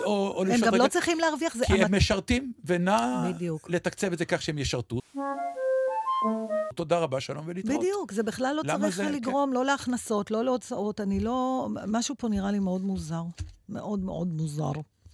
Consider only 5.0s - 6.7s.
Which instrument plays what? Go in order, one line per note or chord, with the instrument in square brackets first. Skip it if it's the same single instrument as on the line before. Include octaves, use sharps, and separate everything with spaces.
[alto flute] C#4
F5
C5
A5
C6
A3
D#5